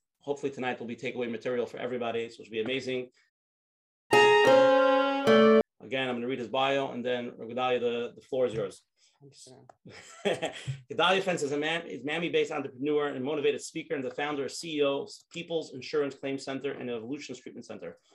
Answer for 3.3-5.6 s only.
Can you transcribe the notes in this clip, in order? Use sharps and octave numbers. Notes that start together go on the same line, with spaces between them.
G#4 A#5
C#4 C5
A3 D5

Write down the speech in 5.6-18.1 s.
Again, I'm going to read his bio, and then Gedalia, the, the floor is yours. Gedalia Fence is a man, is Miami-based entrepreneur and motivated speaker and the founder and CEO of People's Insurance Claim Center and Evolution Treatment Center.